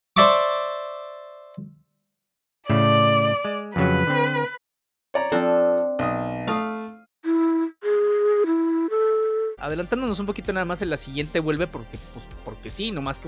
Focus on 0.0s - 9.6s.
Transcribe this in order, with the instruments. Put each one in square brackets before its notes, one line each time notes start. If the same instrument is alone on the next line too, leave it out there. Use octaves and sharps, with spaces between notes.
[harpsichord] C5 D5 E5 A5 C#6 D6
[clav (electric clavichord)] A2 C#3 A3 [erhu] D5
[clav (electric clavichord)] G#3
[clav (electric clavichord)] F2 C#3 F#3 [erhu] B4
[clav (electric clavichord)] D3 C4
[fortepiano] C#5 D5 A#5
[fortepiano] F3 A4 [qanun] C4 D4
[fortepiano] B1 D#6
[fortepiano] A3 D#6 [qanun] F5
[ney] E4
G#4
E4
A4